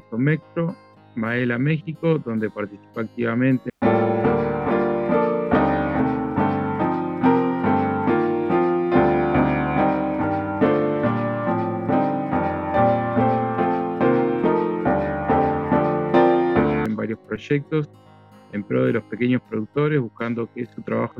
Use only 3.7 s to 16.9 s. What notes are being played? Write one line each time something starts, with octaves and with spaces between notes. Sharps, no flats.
A2 G3 A#3 F4 A4
D2 D3 G3 A#3
D3 G3 A#3 F4
F3 A#3 D4 A4
D#2 D3 G3 C4 D#4
C3 D#3 A3
G2 D3 A3 C4
F3 C4 D#4
C3 F3 C4 G4 A#4
G2 D3 A3 C4 G4
D#3 A#3 F4
F3 C4 F4
D2 D3 G3 C4 F4
D2 D3 G3 C4 D#4
D#3 G3 C4 D#4
G2 D#3 G3
D3 A3 D4 F4 C5
A#2 G3 D4
A2 F3 C4
D3 G3 C4 D#4
F2 D#3 G3
A#2 G3 C4 G4 D5
A#2 A3 C4 G4 C5
F3 A3 C4 F4
C3 D#3 A#3 F4 C5
F3 A3 D#4 A#4
D#2 D3 G3
F2 D3 A3 C4 G4
D3 F3 A3 D4 G4
F3 C4 F4 A#4 D5
D2 D3 A3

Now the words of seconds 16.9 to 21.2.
en varios proyectos en pro de los pequeños productores, buscando que su trabajo